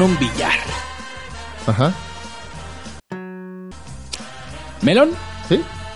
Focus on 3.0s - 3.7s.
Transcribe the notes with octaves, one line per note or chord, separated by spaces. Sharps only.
F#3